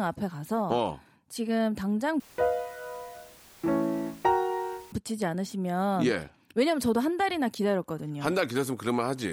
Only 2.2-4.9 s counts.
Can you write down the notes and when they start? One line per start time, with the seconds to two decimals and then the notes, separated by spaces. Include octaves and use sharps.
2.38 B4 D#5 F5
3.63 E3 A3 C#4
4.25 F#4 A#4 G5 A#5